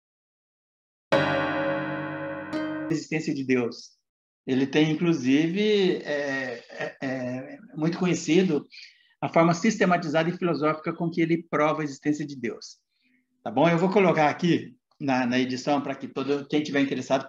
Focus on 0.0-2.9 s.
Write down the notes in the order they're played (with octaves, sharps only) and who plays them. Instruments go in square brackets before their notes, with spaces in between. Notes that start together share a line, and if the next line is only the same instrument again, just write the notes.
[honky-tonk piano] G1 C#5 [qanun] D#3 G3 C#4
[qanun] D#4 C5